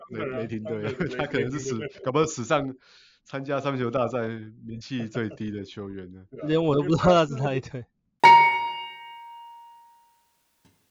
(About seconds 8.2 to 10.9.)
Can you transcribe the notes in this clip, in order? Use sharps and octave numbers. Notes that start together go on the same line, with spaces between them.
A#5 C#7